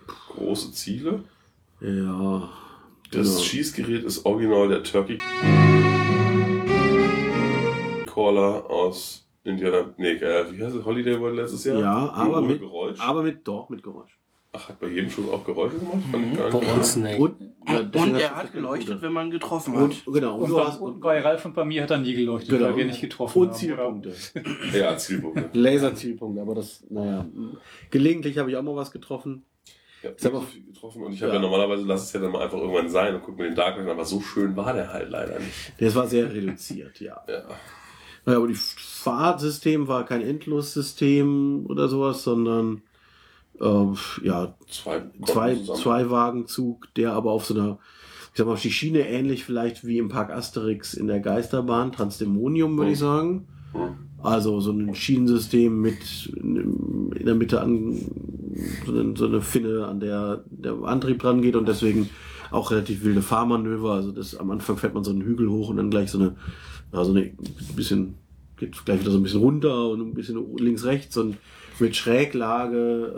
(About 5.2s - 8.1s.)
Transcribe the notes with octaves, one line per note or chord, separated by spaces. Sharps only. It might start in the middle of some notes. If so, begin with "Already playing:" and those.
Already playing: F#4
G#2 D#3 G#3 C#4 F4
A2 E3 G3
D2 C#3 F3 G#3 C#4 G4
G#4
C3 F3 A#3 D4 A#4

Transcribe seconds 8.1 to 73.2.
Caller aus Indiana. Nee, äh, wie heißt es? Holiday World letztes Jahr? Ja, aber mit, Geräusch. aber mit, doch, mit Geräusch. Ach, hat bei jedem Schuss auch Geräusche gemacht? Fand ich gar Bei uns nicht. Und, ja, Und er hat geleuchtet, Gute. wenn man getroffen hat. Und, genau, und, Und du bei, hast, und bei Ralf und bei mir hat er nie geleuchtet, genau, weil wir nicht getroffen und haben. Zielpunkte. Ja, Zielpunkte. Laserzielpunkte, aber das, naja, gelegentlich habe ich auch mal was getroffen. Ja, Ist aber- so viel getroffen und ich habe Ja. ja. normalerweise lasse es ja dann mal einfach irgendwann sein und guck mir den Dark an, aber so schön war der halt leider nicht. Das war sehr reduziert, ja. Ja. Naja, aber die Fahrtsystem war kein Endlossystem oder sowas, sondern ähm, ja, Zwei, zwei, zusammen. zwei Wagenzug, der aber auf so einer, ich sag mal, auf die Schiene ähnlich vielleicht wie im Park Asterix in der Geisterbahn, Transdemonium, würde ich sagen. Also so ein Schienensystem mit in der Mitte an so eine, so eine Finne, an der der Antrieb dran geht und deswegen auch relativ wilde Fahrmanöver. Also das am Anfang fährt man so einen Hügel hoch und dann gleich so eine, ja, so eine bisschen, geht gleich wieder so ein bisschen runter und ein bisschen links, rechts und mit Schräglage.